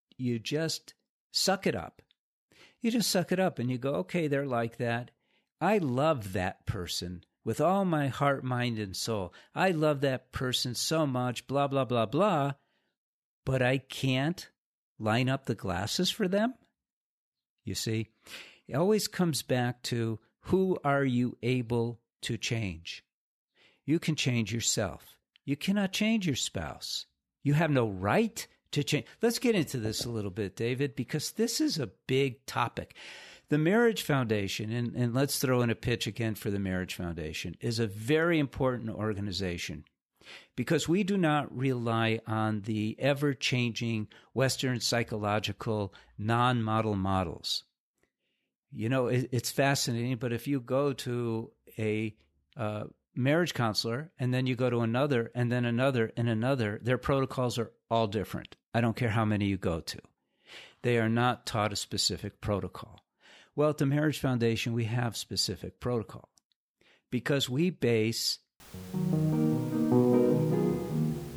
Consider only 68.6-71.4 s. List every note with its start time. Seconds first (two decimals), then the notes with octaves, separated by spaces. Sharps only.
68.74 F#2
68.94 D#3 F#3
69.13 D#3
69.32 A#3 D#4 A#4
69.52 B2
69.72 A#3 D#4
69.91 B2
70.11 G#3 D#4 A#4
70.31 D#3
70.50 F#3 B3 F4 G#4
70.70 D#2
70.90 D#3 A#3
71.09 C#2